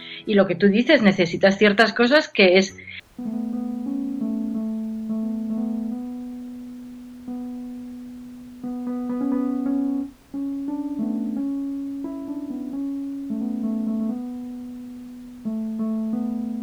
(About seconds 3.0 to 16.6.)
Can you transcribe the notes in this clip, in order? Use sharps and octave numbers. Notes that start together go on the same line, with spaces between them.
B3
A3
B3
B3
C#4
A3
A3
A3
B3
A3
B3
B3
B3
B3
B3
B3
C#4
B3
C#4
C#4
D4
A3
B3
C#4
E4
D4
B3
C#4
A3
B3
A3
A3
A3
B3
A3
A3
B3